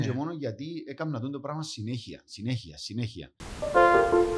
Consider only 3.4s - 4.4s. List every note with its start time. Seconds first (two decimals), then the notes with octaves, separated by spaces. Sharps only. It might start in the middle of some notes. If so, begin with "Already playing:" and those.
3.62 D5
3.75 F4 A4 C5
3.94 G4 A#4
4.12 F4 A4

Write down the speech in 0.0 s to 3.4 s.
και μόνο γιατί έκανα το πράγμα συνέχεια, συνέχεια, συνέχεια.